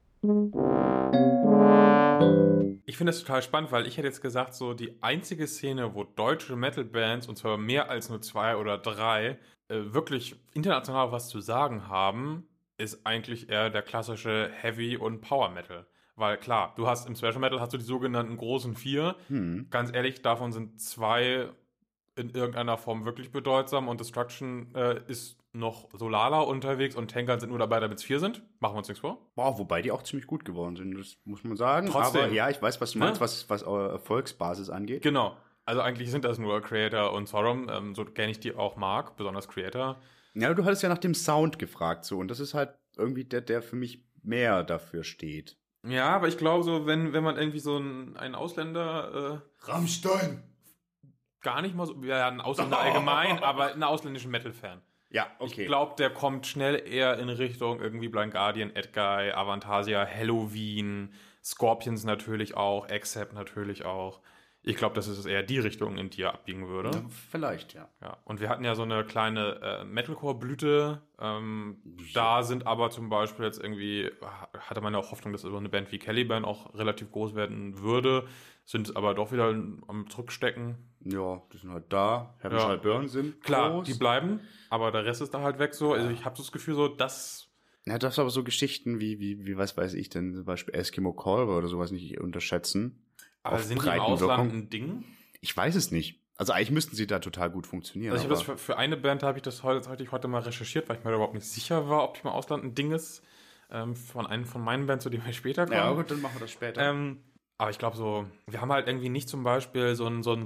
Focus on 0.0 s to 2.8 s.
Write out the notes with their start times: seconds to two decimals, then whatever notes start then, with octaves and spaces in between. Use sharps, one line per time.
0.24 G#3
0.54 G1 C2
1.13 C3 B3 C#5 F5
1.44 D3 G#3
2.19 G2 E3 B4 C5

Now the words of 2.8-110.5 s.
Ich finde das total spannend, weil ich hätte jetzt gesagt, so die einzige Szene, wo deutsche Metal-Bands, und zwar mehr als nur zwei oder drei, äh, wirklich international was zu sagen haben, ist eigentlich eher der klassische Heavy- und Power-Metal. Weil klar, du hast im Special Metal hast du die sogenannten großen vier. Hm. Ganz ehrlich, davon sind zwei in irgendeiner Form wirklich bedeutsam und Destruction äh, ist noch Solala unterwegs und Tankard sind nur dabei, damit es vier sind. Machen wir uns nichts vor. Boah, wobei die auch ziemlich gut geworden sind, das muss man sagen. Trotzdem. Aber ja, ich weiß, was du meinst, Ne? was, was eure Erfolgsbasis angeht. Genau. Also eigentlich sind das nur Creator und Sorum, ähm, so gern ich die auch mag, besonders Creator. Ja, du hattest ja nach dem Sound gefragt, so, und das ist halt irgendwie der, der für mich mehr dafür steht. Ja, aber ich glaube so, wenn, wenn man irgendwie so einen, einen Ausländer, äh, Rammstein! gar nicht mal so, ja, ein Ausländer allgemein, aber einen ausländischen Metal-Fan. Ja, okay. Ich glaube, der kommt schnell eher in Richtung irgendwie Blind Guardian, Edguy, Avantasia, Halloween, Scorpions natürlich auch, Accept natürlich auch. Ich glaube, das ist eher die Richtung, in die er abbiegen würde. Ja, Vielleicht, ja. Ja, und wir hatten ja so eine kleine äh, Metalcore-Blüte. Ähm, Da sind aber zum Beispiel jetzt irgendwie, hatte man ja auch Hoffnung, dass so eine Band wie Caliban auch relativ groß werden würde, sind aber doch wieder am Zurückstecken. Ja, die sind halt da. Heaven Ja. Burn sind Klar, groß. die bleiben, aber der Rest ist da halt weg so. Also ich habe so das Gefühl so, dass Ja, du darfst aber so Geschichten wie, wie, wie, was weiß ich denn, zum Beispiel Eskimo Callboy oder sowas nicht unterschätzen. Aber sind die im. Ausland ein Ding? Ich weiß es nicht. Also eigentlich müssten sie da total gut funktionieren. Also ich habe das für, für eine Band habe ich das heute, heute, heute mal recherchiert, weil ich mir überhaupt nicht sicher war, ob die im Ausland ein Ding ist. Ähm, von einem von meinen Bands, zu dem wir später kommen. ja, gut, dann machen wir das später. Ähm, aber ich glaube so, wir haben halt irgendwie nicht zum Beispiel so ein, so ein,